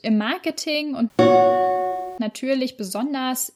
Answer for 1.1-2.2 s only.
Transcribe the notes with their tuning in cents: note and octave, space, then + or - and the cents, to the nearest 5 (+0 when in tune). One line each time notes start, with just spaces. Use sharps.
F#4 -15 C#5 +20